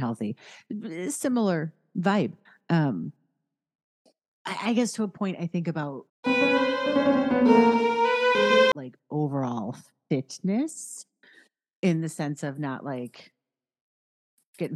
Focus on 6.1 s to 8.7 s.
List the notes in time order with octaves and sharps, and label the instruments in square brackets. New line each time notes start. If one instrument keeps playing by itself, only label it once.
[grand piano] C4 [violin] B4
[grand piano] C#4
[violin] C5
[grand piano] D4
C#4
C#4
C4
B3
[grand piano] A3 [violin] A#4
[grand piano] A#3
[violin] A#4
B4
[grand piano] G#3 [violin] C5
[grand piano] A3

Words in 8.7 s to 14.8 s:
like overall fitness in the sense of not like getting